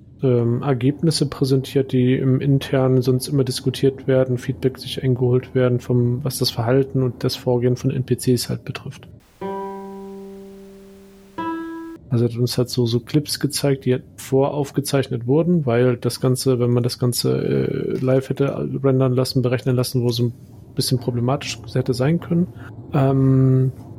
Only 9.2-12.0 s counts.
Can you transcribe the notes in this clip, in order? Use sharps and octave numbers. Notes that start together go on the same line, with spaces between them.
G3
E4